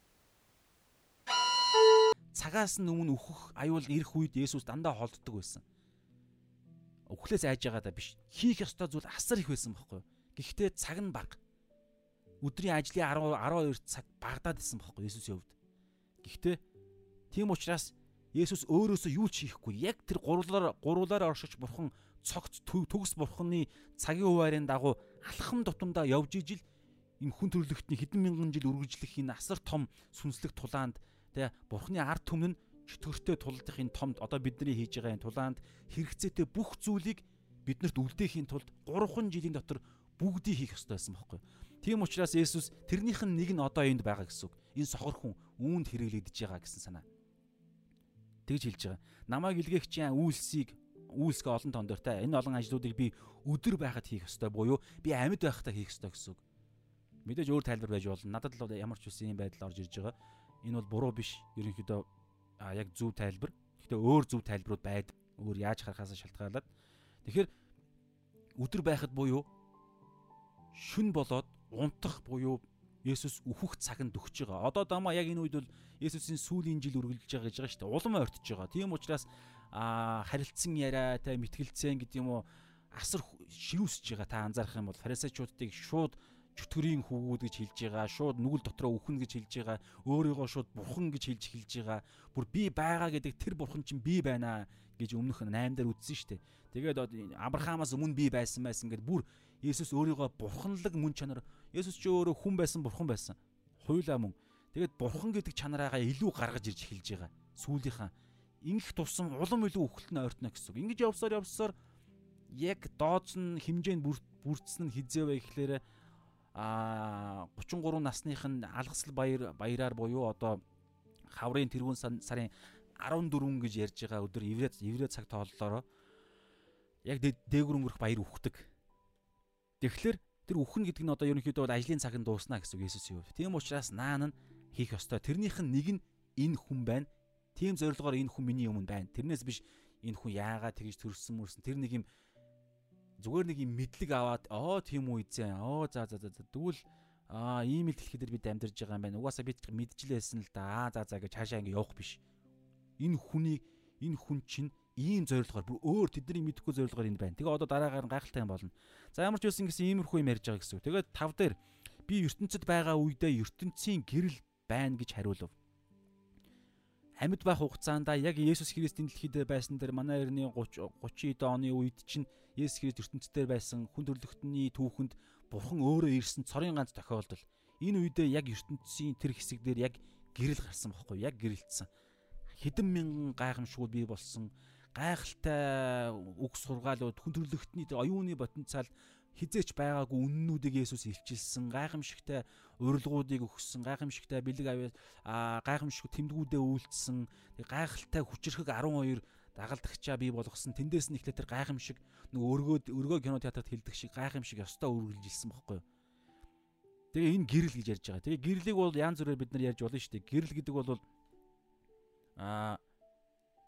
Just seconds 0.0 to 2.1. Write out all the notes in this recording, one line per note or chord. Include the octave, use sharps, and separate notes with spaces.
B5 F6
A4